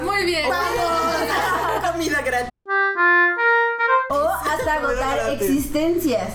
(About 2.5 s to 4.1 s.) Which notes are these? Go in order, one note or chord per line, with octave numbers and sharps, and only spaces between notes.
G4
F4
A#4
A#4
C5